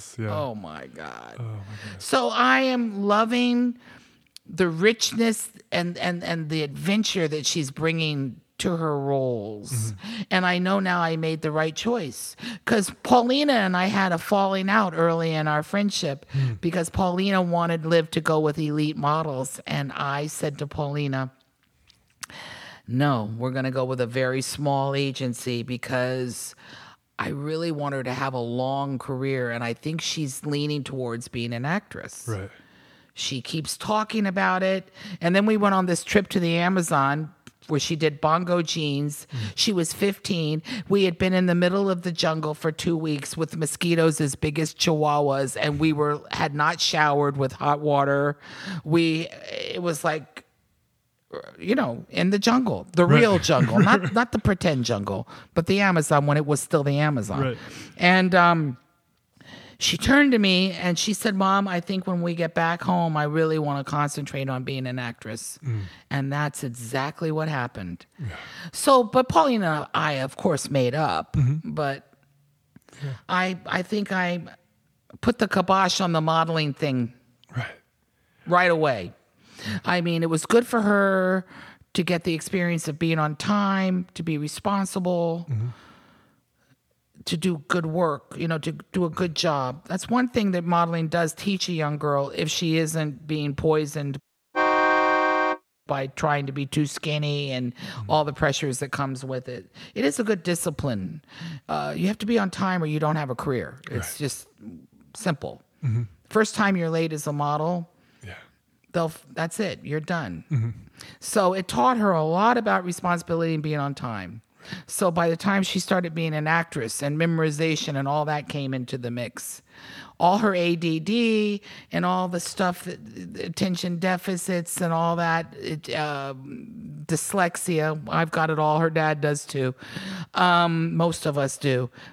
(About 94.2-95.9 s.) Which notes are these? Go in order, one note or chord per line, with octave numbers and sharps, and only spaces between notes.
D#4 F#4 C5 G5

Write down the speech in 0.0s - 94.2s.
yeah. oh my God. So I am loving the richness and, and, and the adventure that she's bringing to her roles. Mm-hmm. And I know now I made the right choice because Paulina and I had a falling out early in our friendship Hmm. because Paulina wanted Liv to go with elite models. And I said to Paulina, no, we're going to go with a very small agency because I really want her to have a long career. And I think she's leaning towards being an actress. Right. She keeps talking about it. And then we went on this trip to the Amazon where she did bongo jeans. She was 15. We had been in the middle of the jungle for 2 weeks with mosquitoes as big as chihuahuas and we were had not showered with hot water. We it was like you know, in the jungle, the real jungle, not not the pretend jungle, but the Amazon when it was still the Amazon. Right. And um she turned to me and she said, Mom, I think when we get back home, I really want to concentrate on being an actress. Mm. And that's exactly what happened. So, but Paulina I, of course, made up, mm-hmm. but I, I think I put the kibosh on the modeling thing Right. right away. I mean, it was good for her to get the experience of being on time, to be responsible, mm-hmm. To do good work, you know, to do a good job. That's one thing that modeling does teach a young girl if she isn't being poisoned